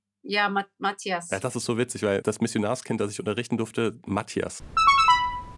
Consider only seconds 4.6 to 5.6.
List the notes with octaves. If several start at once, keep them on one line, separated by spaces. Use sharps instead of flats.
E6
C#6
E6
B5